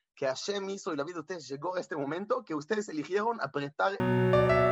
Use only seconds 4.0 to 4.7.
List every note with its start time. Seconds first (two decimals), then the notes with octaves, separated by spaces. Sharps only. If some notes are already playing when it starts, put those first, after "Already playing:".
Already playing: B2 F#3
4.33 D5
4.49 E5